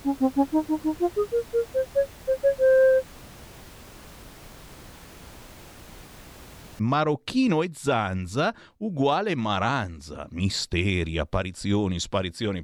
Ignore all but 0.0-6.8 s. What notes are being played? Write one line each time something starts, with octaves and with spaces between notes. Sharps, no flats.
C#4
C4
C#4
D#4
D#4
D#4
F4
G#4
A#4
A#4
C5
C#5
C5
C#5
C5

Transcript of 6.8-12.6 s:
marocchino e zanza uguale maranza. Misteri, apparizioni, sparizioni.